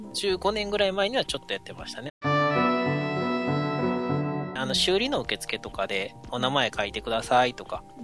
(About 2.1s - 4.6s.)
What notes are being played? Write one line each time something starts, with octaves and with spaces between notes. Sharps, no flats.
D3 D5
F#3 B3 E5
D3
F#3 B3
D3
F#3 B3
D3
F#3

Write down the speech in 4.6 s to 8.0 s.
あの、うん修理の受付とかで、お名前書いてくださいとか。